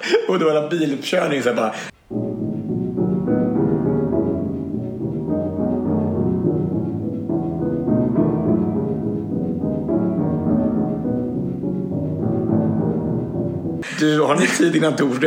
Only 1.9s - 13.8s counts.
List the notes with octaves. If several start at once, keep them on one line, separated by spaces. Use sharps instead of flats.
B1 A2 G#3 D#4
G#1 G#2 E3 A3 D#4
C#2 B2 F#3
D#2 C#3 F#3 C#4
A2 F#3 B3 D#4
D#2 C#3 E3 G#3
E1 D#2 C#3 G#3 C#4
F#2 E3 G#3 C#4 E4
D#2 C#3 G#3 D#4
B1 B2 A3 D#4
D#2 C#3 E3 G#3
F#2 D#3 G#3 D#4
B1 B2 G#3 D#4
F#2 D#3 A3
C#2 B2 F#3
G#1 F#2 D#3 F#3
A1 G#2 E3 G#3 C#4
G#2 E3 B3
E2 C#3 G#3 C#4 E4
C#2 C#3 E3 B3
C#2 B2 A3 D#4
E2 D#3 A3 E4
G#2 F#3 A3 E4
D#2 C#3 G#3
G#2 E3 G#3 D#4
F#1 E2 C#3 F#3 B3
D#2 C#3 G#3 B3 D#4
A2 F#3 C#4 E4
F#1 E2 D#3
B1 B2 A3 D#4
E2 C#3 G#3 D#4
B1 A2 E3 B3 D#4
C#2 C#3 F#3 C#4
D#2 C#3 F#3 C#4
G#1 F#2 D#3
B1 A2 E3
G#1 G#2 E3 A3
E1 D#2 D#3 G#3
C#2 B2 G#3
G#1 F#2 C#3 F#3
E3 B3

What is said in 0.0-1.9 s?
Uddevalla biluppkörning. Så bara,